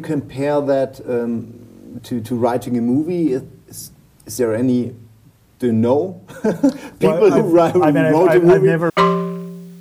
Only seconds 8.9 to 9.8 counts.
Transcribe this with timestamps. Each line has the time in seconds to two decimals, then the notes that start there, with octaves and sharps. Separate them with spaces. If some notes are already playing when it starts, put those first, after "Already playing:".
8.97 F3 G4 C#5 B5 C6 D6